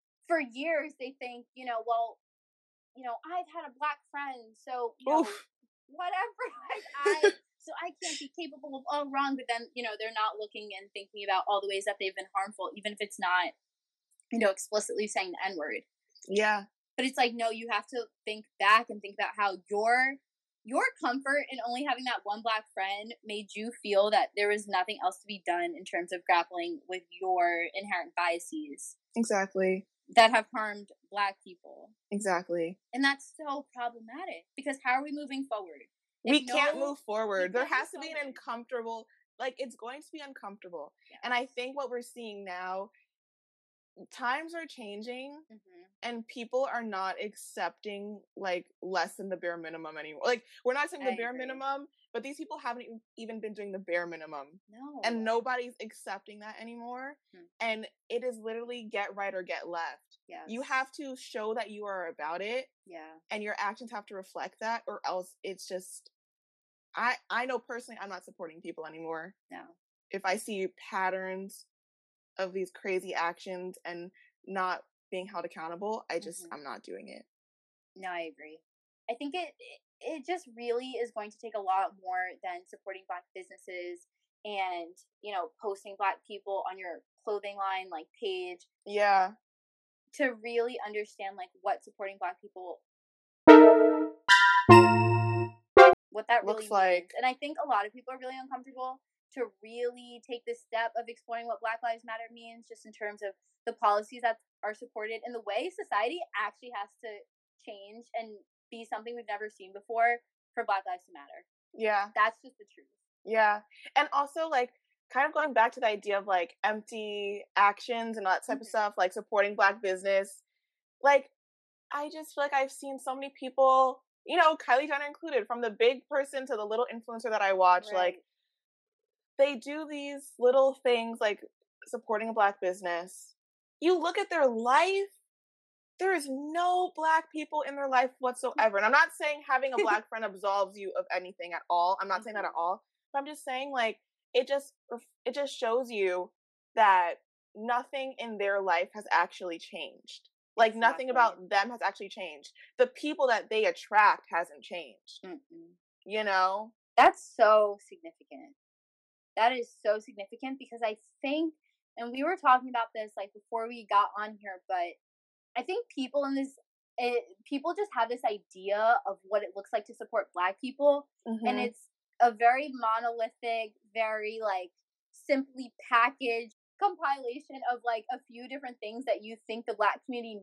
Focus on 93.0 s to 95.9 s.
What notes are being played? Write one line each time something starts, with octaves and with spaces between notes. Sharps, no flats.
D#4 A4 A#4 E5
B5 F6 G6 A6 A#6
A2 F4 A#5 E7
F#4 G4 C5 F5 G5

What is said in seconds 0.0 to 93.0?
for years they think, you know, well, you know, I've had a black friend, so you know, whatever. Like I so I can't be capable of all wrong, but then, you know, they're not looking and thinking about all the ways that they've been harmful, even if it's not, you know, explicitly saying the N word. Yeah. But it's like, no, you have to think back and think about how your your comfort in only having that one black friend made you feel that there was nothing else to be done in terms of grappling with your inherent biases. Exactly. That have harmed black people. Exactly. And that's so problematic because how are we moving forward? If we can't move forward. There has to be an uncomfortable, like, it's going to be uncomfortable. Yes. And I think what we're seeing now times are changing hmm and people are not accepting like less than the bare minimum anymore. Like we're not saying I the bare agree. minimum, but these people haven't even- been doing the bare minimum. No. And nobody's accepting that anymore. Hmm. And it is literally get right or get left. Yes. You have to show that you are about it Yeah. and your actions have to reflect that or else it's just I I know personally I'm not supporting people anymore. No. If I see patterns of these crazy actions and not being held accountable, I just Mhm. I'm not doing it. No, I agree. I think it it- just really is going to take a lot more than supporting black businesses and you know posting black people on your clothing line like page Yeah. to really understand like what supporting black people